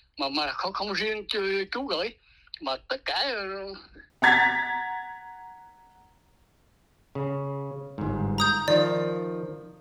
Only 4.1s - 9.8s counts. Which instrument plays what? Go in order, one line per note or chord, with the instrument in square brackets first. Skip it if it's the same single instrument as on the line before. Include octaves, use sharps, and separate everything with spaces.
[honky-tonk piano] F#5 A#5 G#6 A6 B6
[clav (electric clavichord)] C#3
G1 G#2
[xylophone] A#5 D#6 G6
[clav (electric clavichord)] D#3 F3 [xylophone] D5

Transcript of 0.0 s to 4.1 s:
Mà mà không không riêng chú, chú gửi mà tất cả ờ,